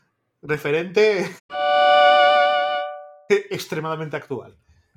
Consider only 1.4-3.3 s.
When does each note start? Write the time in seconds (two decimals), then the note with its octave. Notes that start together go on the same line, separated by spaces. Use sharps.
1.56 D5 F#5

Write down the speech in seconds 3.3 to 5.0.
extremadamente actual.